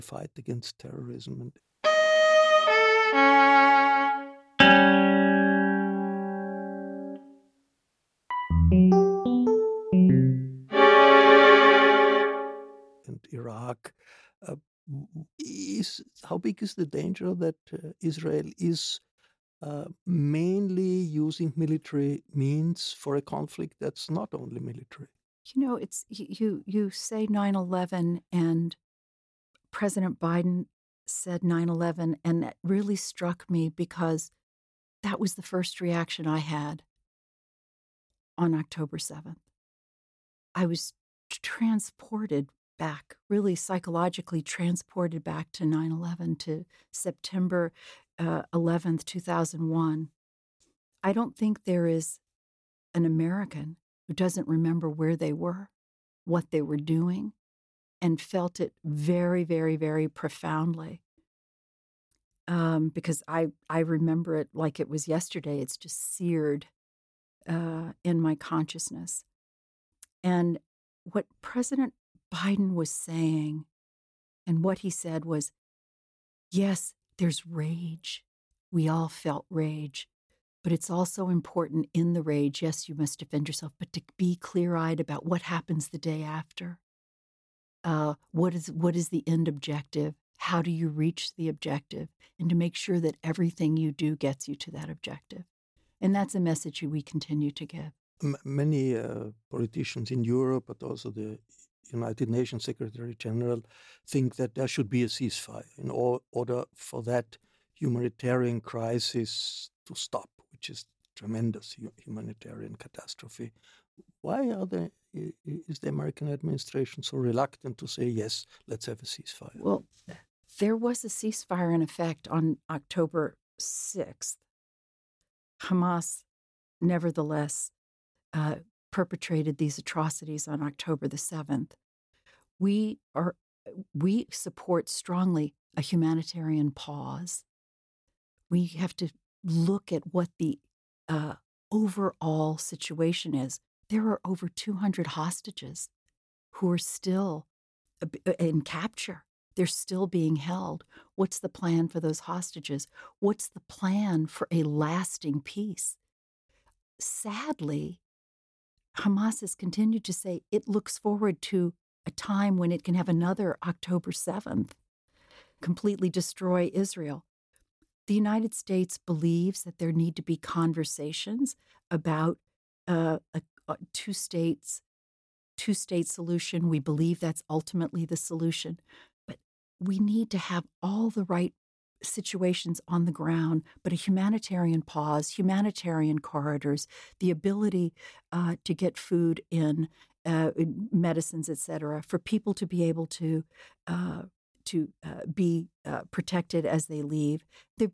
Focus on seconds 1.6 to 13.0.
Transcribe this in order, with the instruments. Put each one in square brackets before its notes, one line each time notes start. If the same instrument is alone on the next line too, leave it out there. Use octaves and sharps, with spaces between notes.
[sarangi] D#5
A4
C#4
[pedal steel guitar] G3 C#4
[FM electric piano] B5
E2
F#3
G4
B3
A4
F#3
C3
[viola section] A3 C#4 G4 G#4 D5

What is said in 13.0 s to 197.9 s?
and Iraq. Uh, is how big is the danger that uh, Israel is uh, mainly using military means for a conflict that's not only military. You know, it's you. You say 9/11, and President Biden said 9/11, and that really struck me because that was the first reaction I had on October 7th. I was transported back, really psychologically transported back to 9 11, to September uh, 11th, 2001. I don't think there is an American who doesn't remember where they were, what they were doing, and felt it very, very, very profoundly. Um, because I, I remember it like it was yesterday. It's just seared uh, in my consciousness. And what President Biden was saying and what he said was yes, there's rage. We all felt rage. But it's also important in the rage, yes, you must defend yourself, but to be clear eyed about what happens the day after. Uh, what, is, what is the end objective? How do you reach the objective? And to make sure that everything you do gets you to that objective. And that's a message we continue to give. M- many uh, politicians in Europe, but also the United Nations Secretary General, think that there should be a ceasefire in order for that humanitarian crisis to stop, which is tremendous humanitarian catastrophe. Why are the is the American administration so reluctant to say yes, let's have a ceasefire? Well, there was a ceasefire in effect on October 6th. Hamas, nevertheless, uh, perpetrated these atrocities on October the 7th. We are we support strongly a humanitarian pause. We have to look at what the uh, overall situation is. There are over 200 hostages who are still uh, in capture. They're still being held. What's the plan for those hostages? What's the plan for a lasting peace? Sadly, Hamas has continued to say it looks forward to a time when it can have another October 7th, completely destroy Israel. The United States believes that there need to be conversations about uh, a, a two states, two state solution. We believe that's ultimately the solution, but we need to have all the right situations on the ground, but a humanitarian pause, humanitarian corridors, the ability uh, to get food in, uh, medicines, etc., for people to be able to uh, to uh, be uh, protected as they leave. There've